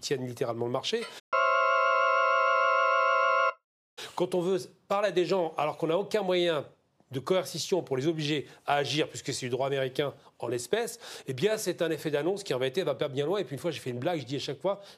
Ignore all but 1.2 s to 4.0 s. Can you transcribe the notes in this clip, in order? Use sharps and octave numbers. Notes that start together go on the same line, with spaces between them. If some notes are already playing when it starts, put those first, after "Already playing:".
C5 C#5 E5 F6